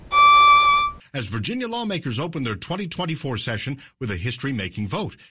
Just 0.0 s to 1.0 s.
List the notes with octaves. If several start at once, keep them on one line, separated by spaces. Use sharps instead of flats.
D6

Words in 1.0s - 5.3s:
as Virginia lawmakers open their 2024 session with a history making vote.